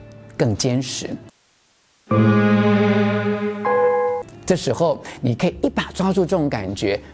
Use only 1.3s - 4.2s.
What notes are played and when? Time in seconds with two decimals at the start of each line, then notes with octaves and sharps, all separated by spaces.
2.11 A2 G#3 C5 D6
3.65 B4 G#5 C6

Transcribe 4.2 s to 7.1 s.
这时候，你可以一把抓住这种感觉，